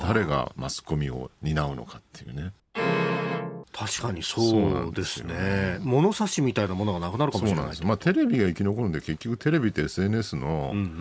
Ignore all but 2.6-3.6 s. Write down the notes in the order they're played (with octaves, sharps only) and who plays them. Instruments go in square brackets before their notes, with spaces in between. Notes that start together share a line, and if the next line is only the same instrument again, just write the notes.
[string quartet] C#3 E3 F3 G#3 A#3 A4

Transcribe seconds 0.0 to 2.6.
誰がマスコミを担うのかっていうね。